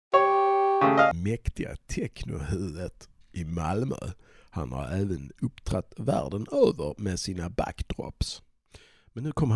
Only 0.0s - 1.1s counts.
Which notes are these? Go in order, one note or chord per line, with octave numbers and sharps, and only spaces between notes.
G4 C#5
C#3 A3
D#5 F5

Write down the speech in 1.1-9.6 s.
mäktiga technohuvudet i Malmö. Han har även uppträtt världen över med sina backdrops. Men nu kommer